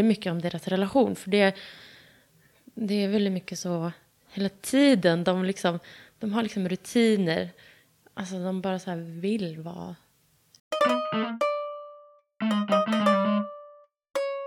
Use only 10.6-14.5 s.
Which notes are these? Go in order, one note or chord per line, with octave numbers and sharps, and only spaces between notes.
D#5
D5
B3
D#5
A3
A#3
D5
A3
G#3 D#5
G3 D#5
A3 D#5
G#3
D5
G3
G#3
C#5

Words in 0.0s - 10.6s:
mycket om deras relation. För det, det är väldigt mycket så hela tiden. De, liksom, de har liksom rutiner. Alltså de bara så här vill vara